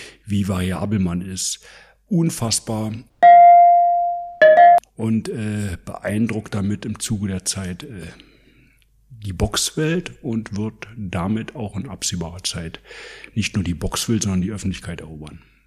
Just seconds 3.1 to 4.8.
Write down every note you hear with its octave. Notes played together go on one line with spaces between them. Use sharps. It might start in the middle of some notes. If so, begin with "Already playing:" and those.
F5
D#5
F5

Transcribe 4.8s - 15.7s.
und äh, beeindruckt damit im Zuge der Zeit äh, die Boxwelt und wird damit auch in absehbarer Zeit nicht nur die Boxwelt, sondern die Öffentlichkeit erobern.